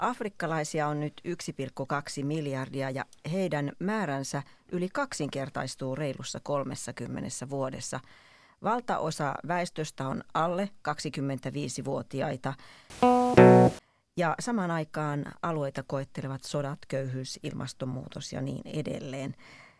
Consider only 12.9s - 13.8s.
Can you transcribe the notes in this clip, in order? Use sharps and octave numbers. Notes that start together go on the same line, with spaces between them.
B3
B2 F#3 A4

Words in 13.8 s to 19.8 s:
ja samaan aikaan alueita koettelevat sodat, köyhyys, ilmastonmuutos ja niin edelleen.